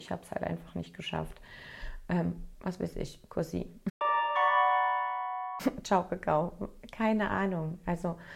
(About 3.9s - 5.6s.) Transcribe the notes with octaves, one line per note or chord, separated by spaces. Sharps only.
D5 A#5 D6
F#5 B5 C#6 A6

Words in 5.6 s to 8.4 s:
ciao Kakao, keine Ahnung. Also